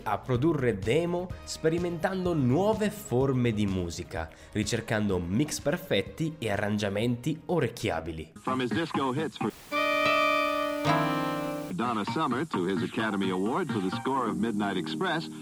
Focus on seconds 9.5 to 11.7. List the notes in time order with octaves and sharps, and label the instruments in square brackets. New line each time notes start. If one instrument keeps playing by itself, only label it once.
[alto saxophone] D4 [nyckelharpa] D#5 D6
[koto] E5
[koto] D#3 F3 E4 [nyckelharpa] C4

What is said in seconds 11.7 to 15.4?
Donna Summer to his Academy Award for the score of Midnight Express,